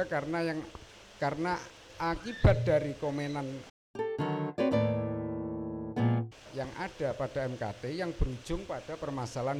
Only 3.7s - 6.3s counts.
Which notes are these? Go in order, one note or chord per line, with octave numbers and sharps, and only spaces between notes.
G4 A4
D3 D#3 F#3
C4 F#4 B4 C#5 D5
D#2 A2 B4 D5
A#2 F3 G#3 B3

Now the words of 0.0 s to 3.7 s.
karena yang karena akibat dari komenan